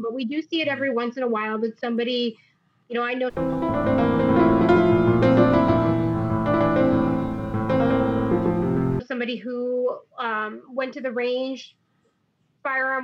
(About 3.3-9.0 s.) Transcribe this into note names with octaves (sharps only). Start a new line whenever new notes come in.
E3 C4
E3
E4
A2
D4
A2 C4
E3 A#3
E3
C4
A2
F4
E4
A2
F3 E4
F4
F3 E4
A#2
A#2
F3 C4
F3 D4
A#2 E4
A#2 E4
E3
E3
A2
A2
E3 D4
E4
E3 D4
A2 C4
A2
E3
E3
A2
A2
E3 C4
A#3
E3
C4
A2
A2
F3
F3
C3
C3